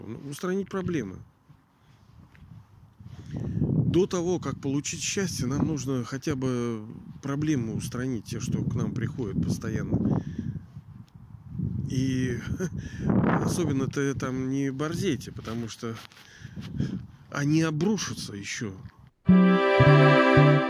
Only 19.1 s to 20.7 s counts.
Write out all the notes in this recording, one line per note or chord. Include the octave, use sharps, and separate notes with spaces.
F#3 C4 E4 G4 D5
C3
D3
D3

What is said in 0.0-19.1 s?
Ну, устранить проблемы. До того, как получить счастье, нам нужно хотя бы проблемы устранить, те, что к нам приходят постоянно. И особенно-то там не борзейте, потому что они обрушатся еще